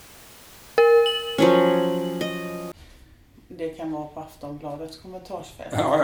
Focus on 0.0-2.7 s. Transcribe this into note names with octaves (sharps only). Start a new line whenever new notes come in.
A#4
F#7
F3 F#3 C#4
D#5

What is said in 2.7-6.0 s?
det kan vara på Aftonbladets kommentarsfält Ja, ja, ja.